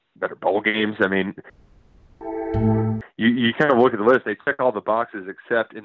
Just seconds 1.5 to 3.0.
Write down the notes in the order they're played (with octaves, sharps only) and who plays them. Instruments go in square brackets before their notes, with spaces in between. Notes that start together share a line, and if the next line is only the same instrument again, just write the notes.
[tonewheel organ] E4 G4 A4
[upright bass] A2